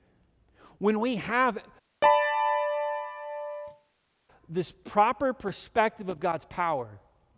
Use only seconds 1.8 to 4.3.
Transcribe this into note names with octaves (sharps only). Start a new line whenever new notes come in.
D5 A5 B5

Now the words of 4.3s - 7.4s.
this proper perspective of God's power,